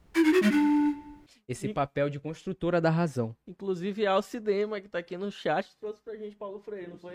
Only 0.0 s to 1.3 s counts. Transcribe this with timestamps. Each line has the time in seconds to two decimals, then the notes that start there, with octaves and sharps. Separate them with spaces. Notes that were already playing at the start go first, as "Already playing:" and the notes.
0.15 E4
0.24 D#4
0.33 F#4
0.43 G#3
0.52 D4